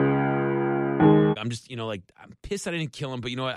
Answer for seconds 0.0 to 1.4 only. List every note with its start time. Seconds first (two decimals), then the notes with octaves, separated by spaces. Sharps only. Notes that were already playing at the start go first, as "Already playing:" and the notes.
Already playing: C#2 C#3 G#3
1.00 D#2 D#3 G#3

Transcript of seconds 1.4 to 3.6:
I'm just you know like I'm pissed I didn't kill him but you know what?